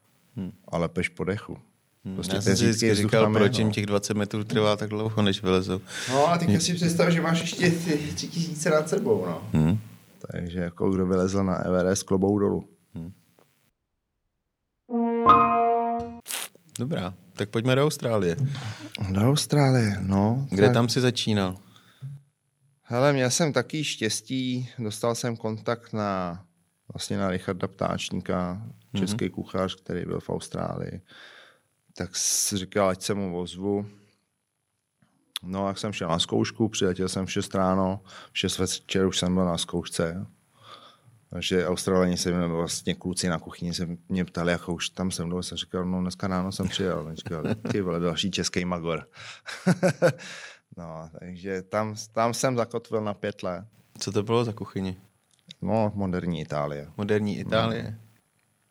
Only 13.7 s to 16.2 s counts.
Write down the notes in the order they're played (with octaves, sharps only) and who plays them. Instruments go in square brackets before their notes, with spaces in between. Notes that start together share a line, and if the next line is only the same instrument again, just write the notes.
[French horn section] A#3
[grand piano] C6 D#6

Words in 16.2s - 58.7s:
Dobrá, tak pojďme do Austrálie. Do Austrálie, no. Kde tak... tam si začínal? Hele, měl jsem taky štěstí, dostal jsem kontakt na vlastně na Richarda Ptáčníka, český mm-hmm. kuchař, který byl v Austrálii. Tak si říkal, ať se mu ozvu. No, jak jsem šel na zkoušku, přiletěl jsem v 6 ráno, v 6 večer už jsem byl na zkoušce. Takže Australani se mě vlastně kluci na kuchyni se mě ptali, jak už tam jsem mnou, jsem říkal, no dneska ráno jsem přijel. Říkal, ty vole, další český magor. No, takže tam, tam jsem zakotvil na pět let. Co to bylo za kuchyni? No, moderní Itálie. Moderní Itálie. No.